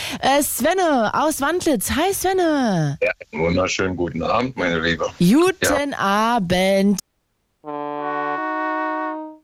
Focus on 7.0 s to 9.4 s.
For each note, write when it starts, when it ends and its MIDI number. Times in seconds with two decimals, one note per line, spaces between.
7.65 8.34 50
7.98 9.11 66
8.38 9.35 63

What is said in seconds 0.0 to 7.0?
Äh, Svenne aus Wandlitz. Hi Svenne. Ja, wunderschönen guten Abend, meine Liebe. Guten Abend.